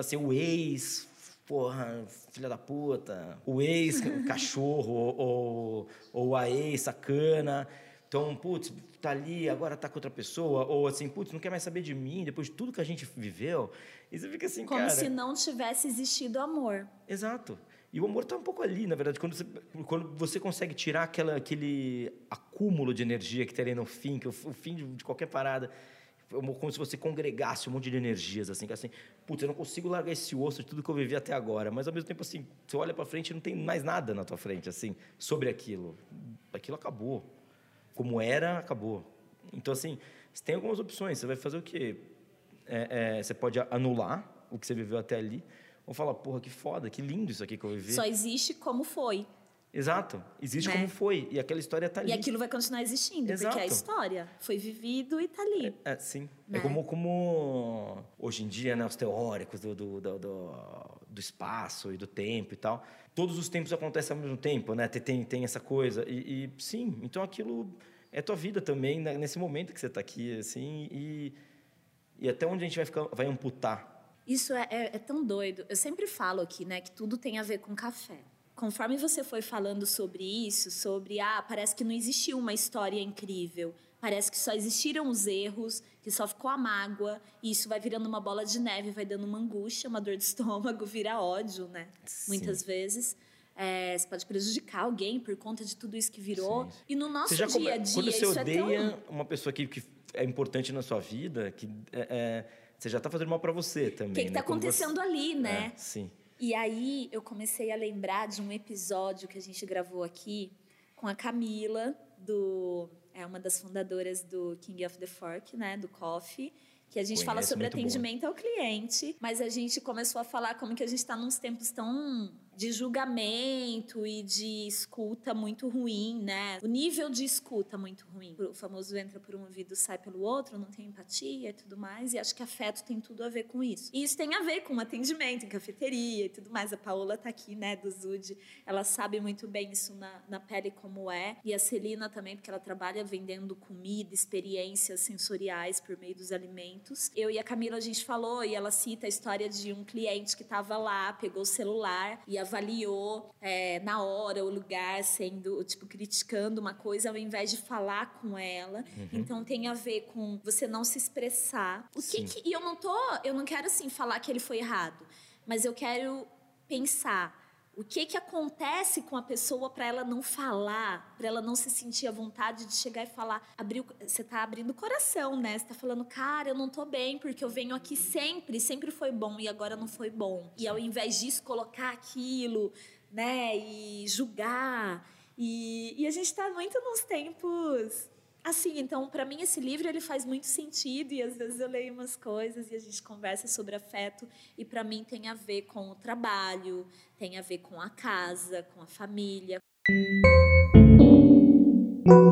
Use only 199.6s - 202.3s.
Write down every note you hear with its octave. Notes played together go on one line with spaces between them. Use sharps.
G3 B6
E2 C5 C#7
C2 G2 C#3 E3 A3
G3 A#3 B3 C#4 D4
F3 F#4 B4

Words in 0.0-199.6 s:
assim, o ex porra, filha da puta, o ex cachorro ou, ou a ex sacana. Então, putz, tá ali, agora tá com outra pessoa, ou assim, putz, não quer mais saber de mim, depois de tudo que a gente viveu. E você fica assim, Como cara... se não tivesse existido amor. Exato. E o amor tá um pouco ali, na verdade, quando você, quando você consegue tirar aquela, aquele acúmulo de energia que tem ali no fim, que o, o fim de, de qualquer parada como se você congregasse um monte de energias, assim, que assim, putz, eu não consigo largar esse osso de tudo que eu vivi até agora, mas ao mesmo tempo, assim, você olha para frente e não tem mais nada na tua frente, assim, sobre aquilo. Aquilo acabou. Como era, acabou. Então, assim, você tem algumas opções. Você vai fazer o quê? É, é, você pode anular o que você viveu até ali, ou falar, porra, que foda, que lindo isso aqui que eu vivi. Só existe como foi. Exato. Existe Né? como foi. E aquela história está ali. E aquilo vai continuar existindo, Exato. porque é a história. Foi vivido e tá ali. É, sim. Né? É como, como hoje em dia, né, os teóricos do, do, do, do, espaço e do tempo e tal. Todos os tempos acontecem ao mesmo tempo, né? Tem, tem, tem essa coisa. E, e, sim, então aquilo é tua vida também, né, nesse momento que você está aqui, assim. E, e até onde a gente vai, ficar, vai amputar. Isso é, é- é tão doido. Eu sempre falo aqui, né, que tudo tem a ver com café. Conforme você foi falando sobre isso, sobre, ah, parece que não existiu uma história incrível. Parece que só existiram os erros, que só ficou a mágoa. E isso vai virando uma bola de neve, vai dando uma angústia, uma dor de estômago, vira ódio, né? Sim. Muitas vezes. É, você pode prejudicar alguém por conta de tudo isso que virou. Sim. E no nosso dia a dia, Quando você isso odeia é tão... uma pessoa que, que é importante na sua vida, que é, é, você já está fazendo mal para você também. O que está né? Quando você- acontecendo ali, né? É, sim. E aí eu comecei a lembrar de um episódio que a gente gravou aqui com a Camila, do é uma das fundadoras do King of the Fork, né, do Coffee, que a gente fala sobre muito bom. atendimento ao cliente, mas a gente começou a falar como que a gente está nos tempos tão de julgamento e de escuta muito ruim, né? O nível de escuta muito ruim. O famoso entra por um ouvido, sai pelo outro, não tem empatia e tudo mais. E acho que afeto tem tudo a ver com isso. E isso tem a ver com atendimento em cafeteria e tudo mais. A Paola tá aqui, né, do Zud. Ela sabe muito bem isso na, na pele como é. E a Celina também, porque ela trabalha vendendo comida, experiências sensoriais por meio dos alimentos. Eu e a Camila, a gente falou e ela cita a história de um cliente que estava lá, pegou o celular e avaliou é, na hora o lugar, sendo, tipo, criticando uma coisa ao invés de falar com ela. Então tem a ver com você não se expressar. O que, que e eu não tô, eu não quero assim falar que ele foi errado, mas eu quero pensar o que que acontece com a pessoa para ela não falar, para ela não se sentir à vontade de chegar e falar, abrir, você tá abrindo o coração, né? Você tá falando, cara, eu não tô bem porque eu venho aqui sempre, sempre foi bom e agora não foi bom. E ao invés disso colocar aquilo, né, e julgar. E, e a gente tá muito nos tempos Assim, então, para mim esse livro ele faz muito sentido e às vezes eu leio umas coisas e a gente conversa sobre afeto e para mim tem a ver com o trabalho, tem a ver com a casa, com a família,